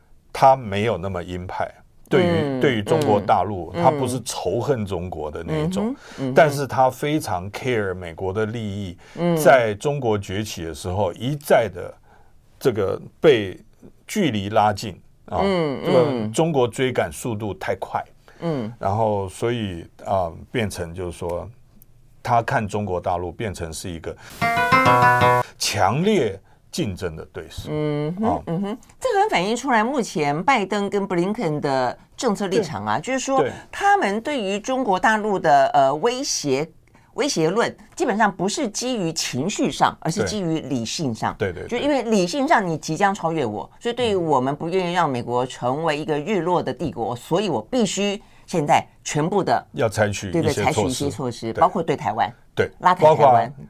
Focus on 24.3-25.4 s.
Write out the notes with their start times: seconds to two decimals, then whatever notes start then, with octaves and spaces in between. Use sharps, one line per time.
24.42 A#3
24.56 B4
24.72 C4
24.85 B2
25.02 B3
25.21 B2